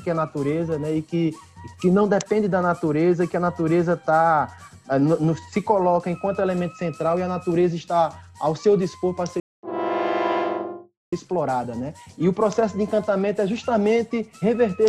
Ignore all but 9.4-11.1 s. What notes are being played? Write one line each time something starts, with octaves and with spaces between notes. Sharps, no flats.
G#2 B2 G3 E4 F4